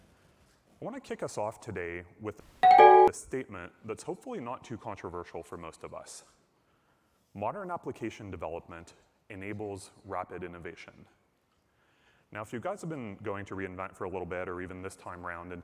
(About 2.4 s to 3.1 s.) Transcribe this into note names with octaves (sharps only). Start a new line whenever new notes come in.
F#5
G5
F#4 A4 D5 G#5